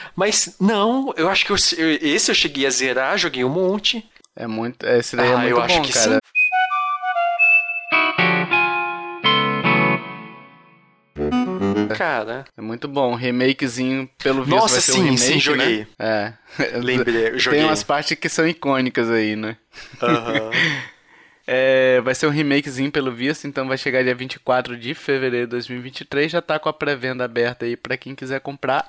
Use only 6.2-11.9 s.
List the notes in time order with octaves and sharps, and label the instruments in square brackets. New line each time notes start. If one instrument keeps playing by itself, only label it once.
[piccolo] D#7
F#5
D6
F#5
F5
E7
[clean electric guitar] D#4 E4 F#4
D3 F3 F#4 G4 C#5
F4 G#5
C#2 B3 A4 C6
C#3 E3 F#3 A3 B3
[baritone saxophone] D2
B3
F#3
G2
G#2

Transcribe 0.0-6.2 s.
Mas não, eu acho que eu, esse eu cheguei a zerar, joguei um monte. É muito. Esse daí é ah, é muito eu bom, acho que cara.